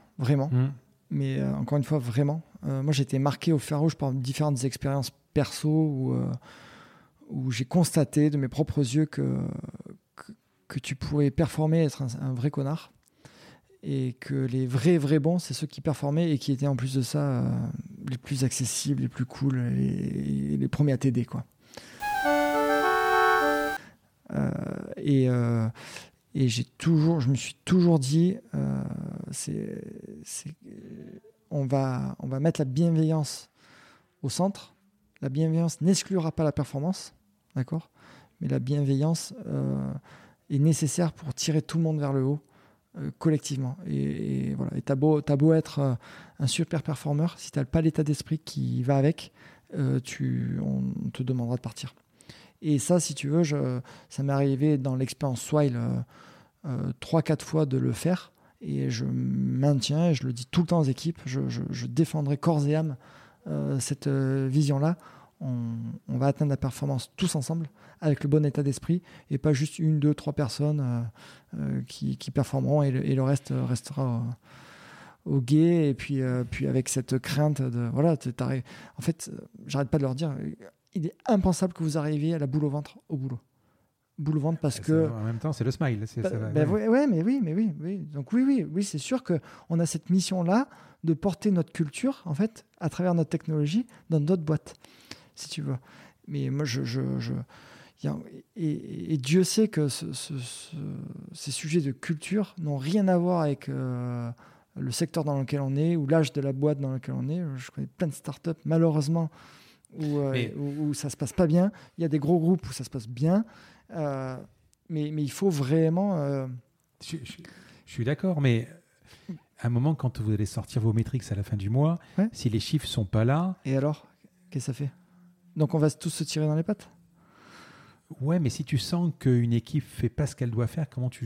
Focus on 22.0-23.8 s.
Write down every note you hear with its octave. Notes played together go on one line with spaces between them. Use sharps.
G#5
G5
D4 F#5
A4
G5
F#4
A4
D4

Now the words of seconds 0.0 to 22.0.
vraiment. Mmh. Mais euh, encore une fois, vraiment. moi, j'ai été marqué au fer rouge par différentes expériences perso où, où j'ai constaté de mes propres yeux que, que, tu pouvais performer, être un vrai connard et que les vrais vrais bons c'est ceux qui performaient et qui étaient en plus de ça euh, les plus accessibles les plus cool et les premiers à t'aider quoi.